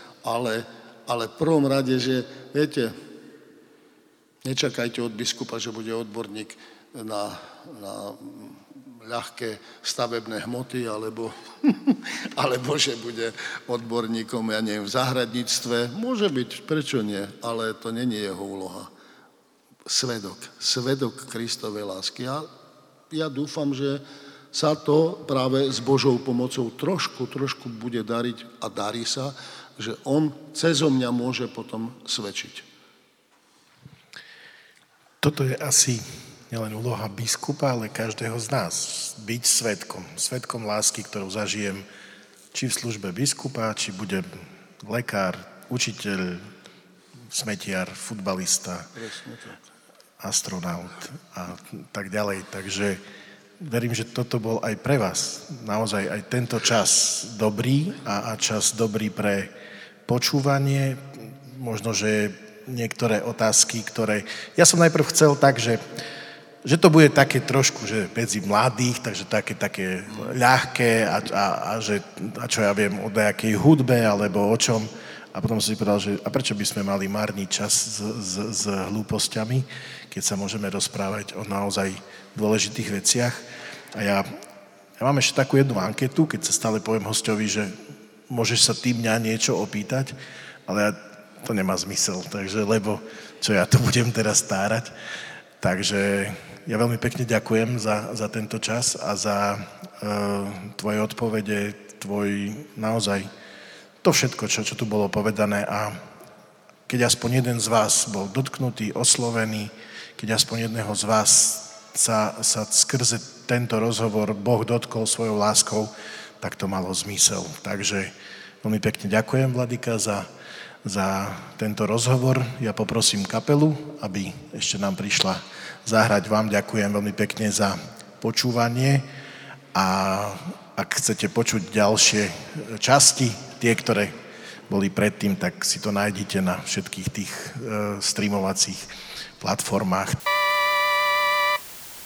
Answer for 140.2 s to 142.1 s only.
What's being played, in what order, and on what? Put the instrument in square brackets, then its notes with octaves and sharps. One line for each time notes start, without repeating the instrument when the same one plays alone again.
[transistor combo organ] D5 B5